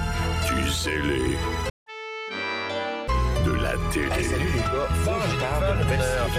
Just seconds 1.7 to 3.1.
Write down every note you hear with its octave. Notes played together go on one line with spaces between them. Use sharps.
A4
G2 A#3 C#4 E4 G5
D4 D5 G5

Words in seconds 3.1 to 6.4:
de la télé. salut les gars, une nouvelle